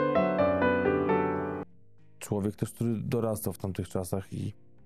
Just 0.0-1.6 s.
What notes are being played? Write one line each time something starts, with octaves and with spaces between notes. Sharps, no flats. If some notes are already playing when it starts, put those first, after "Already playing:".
Already playing: D3 B3 B4 C5
F#3 E5
F#2 D5
B3 B4
D3 G4
F#3 A4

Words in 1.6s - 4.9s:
człowiek też, który dorastał w tamtych czasach i e,